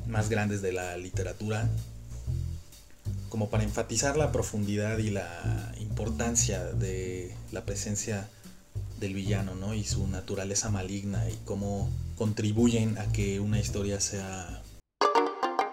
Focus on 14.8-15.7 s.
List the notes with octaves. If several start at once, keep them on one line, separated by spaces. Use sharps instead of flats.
G#4 C#5 D5
F#3 D4 A#4
G4
C4 F4
G#3 G5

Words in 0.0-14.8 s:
más grandes de la literatura como para enfatizar la profundidad y la importancia de la presencia del villano, ¿no? Y su naturaleza maligna y cómo contribuyen a que una historia sea